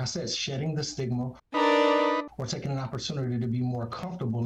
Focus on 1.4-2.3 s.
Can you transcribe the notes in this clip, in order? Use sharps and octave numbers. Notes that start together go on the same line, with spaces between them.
D4 D#4 A#4 B4 D5 A#5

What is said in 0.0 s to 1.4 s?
I said, shedding the stigma